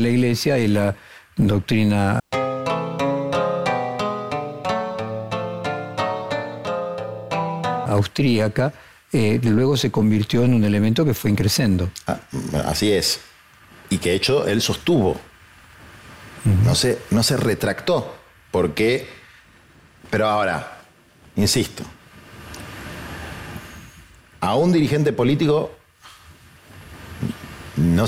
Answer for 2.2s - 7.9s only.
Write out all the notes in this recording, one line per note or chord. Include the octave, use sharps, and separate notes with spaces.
C3 G#4
E3 A3
C#3
F3 G#3
B2 G4
G#3
D3
F#3 A3
A2
F3 A3
D3 F4
F#3 A3 D#4
A#2 D4
F3 G#3
A2
E3 G3
A#2 B3